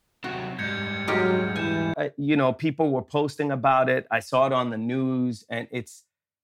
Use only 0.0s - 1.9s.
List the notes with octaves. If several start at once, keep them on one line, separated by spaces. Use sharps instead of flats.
C3 F#3 F#4
G#2 G3 G6 G#6 C#7
F#3 G#3 G4 A#4
E3 G#5 G6 E7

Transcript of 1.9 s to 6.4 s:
Uh, you know, people were posting about it. I saw it on the news, and it's